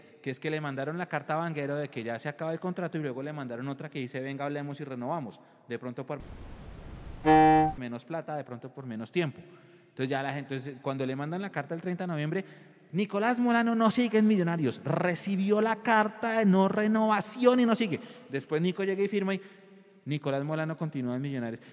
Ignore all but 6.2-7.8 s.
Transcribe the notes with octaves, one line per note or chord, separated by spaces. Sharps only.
D#3 G5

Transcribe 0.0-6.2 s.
que es que le mandaron la carta a Vanguero de que ya se acaba el contrato y luego le mandaron otra que dice, venga, hablemos y renovamos, de pronto por